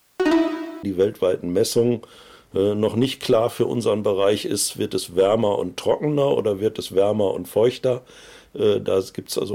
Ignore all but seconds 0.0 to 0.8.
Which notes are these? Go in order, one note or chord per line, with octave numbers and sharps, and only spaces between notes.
F#4
D#4
E4